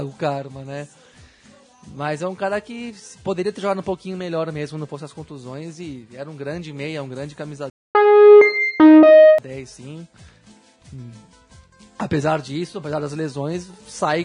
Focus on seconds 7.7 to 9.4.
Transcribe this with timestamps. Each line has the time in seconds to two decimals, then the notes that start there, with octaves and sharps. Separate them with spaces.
7.95 G#4
8.41 C7
8.80 D#4
9.03 D#5